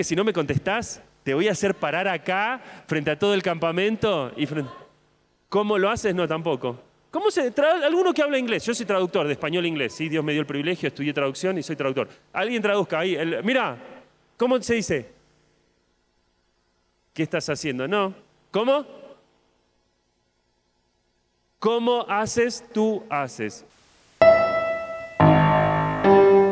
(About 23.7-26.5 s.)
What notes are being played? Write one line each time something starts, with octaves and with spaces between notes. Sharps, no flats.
E5
G#1
G3